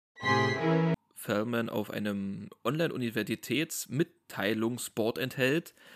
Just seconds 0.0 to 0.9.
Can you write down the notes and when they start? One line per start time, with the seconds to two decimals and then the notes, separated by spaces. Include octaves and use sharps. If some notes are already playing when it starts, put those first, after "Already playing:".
0.22 A2 C3 G4 G#4 C6 B6
0.59 E3 C#4 E4 G#4 A#4 B4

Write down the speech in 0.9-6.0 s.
Fellman auf einem Online-Universitäts-Mitteilungsboard enthält,